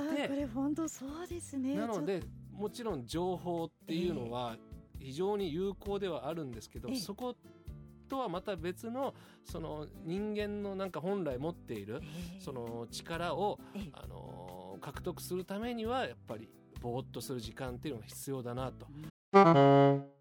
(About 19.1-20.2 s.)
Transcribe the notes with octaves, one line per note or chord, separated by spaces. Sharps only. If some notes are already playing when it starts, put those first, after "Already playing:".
G3
E3
C#3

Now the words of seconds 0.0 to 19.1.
これ本当そうですね。なのでもちろん情報っていうのは非常に有効ではあるんですけど、そことはまた別のその人間のなんか本来持っているその力をあの獲得するためにはやっぱりぼーっとする時間っていうのが必要だなと。